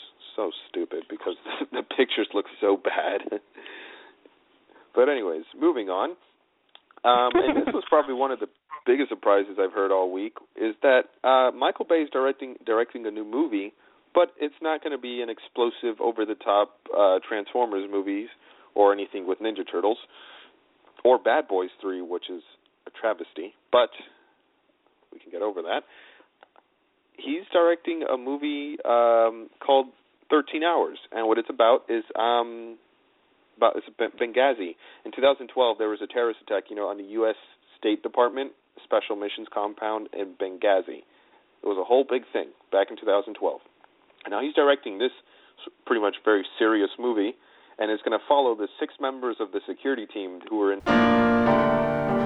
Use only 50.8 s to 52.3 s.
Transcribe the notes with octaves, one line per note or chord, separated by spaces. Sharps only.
A2 F3 A#3 D4 F4
D3 A3 D4 G4 A#4
A#2 G3 D4 G4